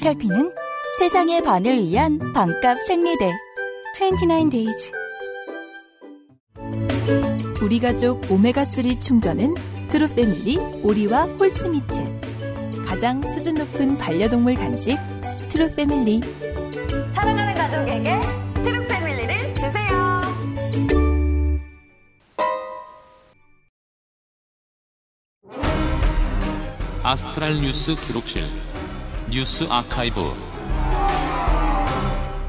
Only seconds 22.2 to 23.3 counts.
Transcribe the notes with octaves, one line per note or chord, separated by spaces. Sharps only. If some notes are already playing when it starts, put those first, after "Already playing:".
C5 D#5 B5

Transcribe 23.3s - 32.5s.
아스트랄 뉴스 기록실 뉴스 아카이브